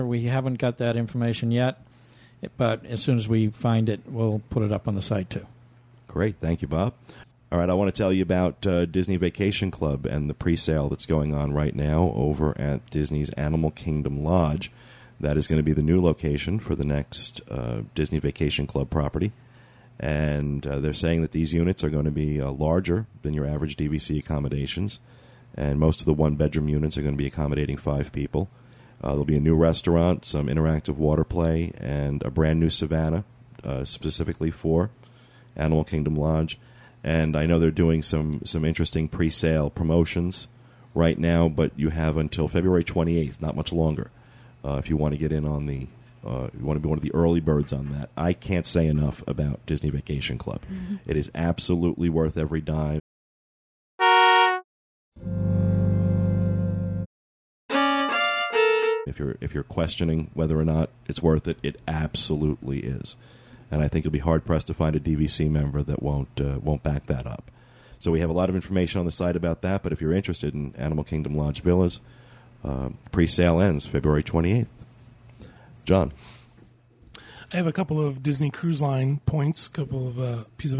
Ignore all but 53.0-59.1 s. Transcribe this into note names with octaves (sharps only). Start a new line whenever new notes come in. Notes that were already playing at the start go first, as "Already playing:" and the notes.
F#4 A#4
G1 F3
C#4 D5
D5 F5
A4 A#4